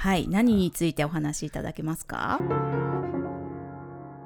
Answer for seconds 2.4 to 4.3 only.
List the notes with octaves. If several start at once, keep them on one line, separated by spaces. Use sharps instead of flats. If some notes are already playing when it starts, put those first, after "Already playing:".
Already playing: C#2 C#3 F3 F4 F#4
C#2 A4
C#3 F3 A#4
F#2 F#4
F4
C#3 F3 C#4
F4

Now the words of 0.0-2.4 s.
はい、何についてお話しいただけますか？